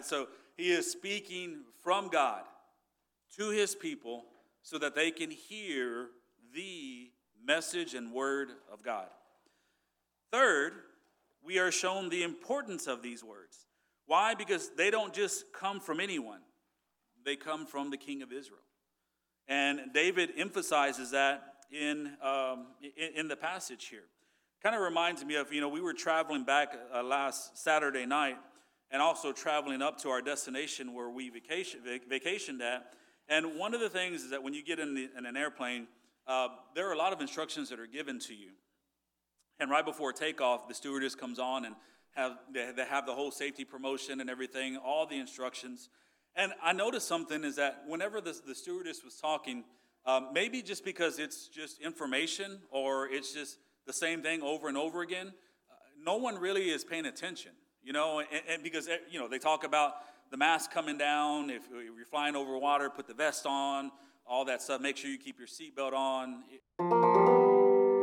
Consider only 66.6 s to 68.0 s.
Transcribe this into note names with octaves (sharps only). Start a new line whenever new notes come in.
F3
A#3
F3
G3
B3